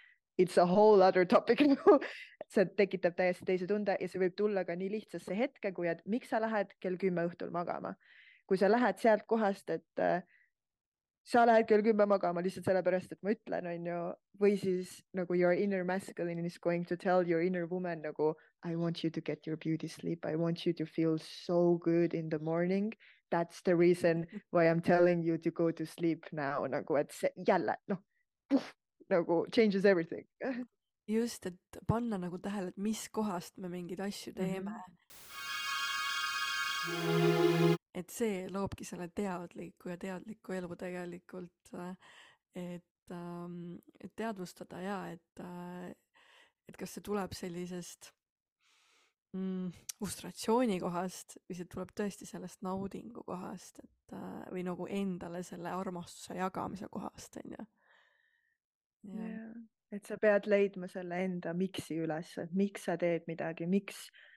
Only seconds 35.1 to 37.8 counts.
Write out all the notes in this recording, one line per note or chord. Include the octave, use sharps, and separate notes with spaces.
C#6 D#6 F6 G6 G#6
E3 F4 G#4